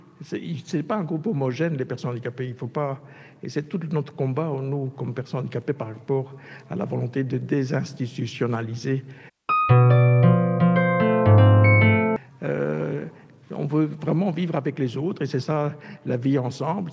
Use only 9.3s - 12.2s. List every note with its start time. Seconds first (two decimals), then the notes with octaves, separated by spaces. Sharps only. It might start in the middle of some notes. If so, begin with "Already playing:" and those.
9.49 D#6
9.69 B2
9.90 D5
10.23 F3
10.60 F3
10.76 C5
11.00 A3
11.26 G#2
11.38 C4
11.64 C#7
11.81 A3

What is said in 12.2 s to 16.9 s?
Euh, on veut vraiment vivre avec les autres, et c'est ça la vie ensemble.